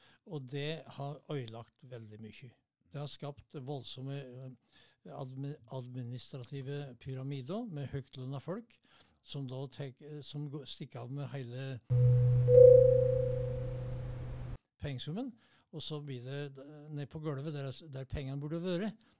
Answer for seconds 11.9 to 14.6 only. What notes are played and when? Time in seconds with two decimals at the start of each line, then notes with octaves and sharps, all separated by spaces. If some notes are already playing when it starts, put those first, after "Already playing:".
Already playing: B2
12.48 B4
12.54 C5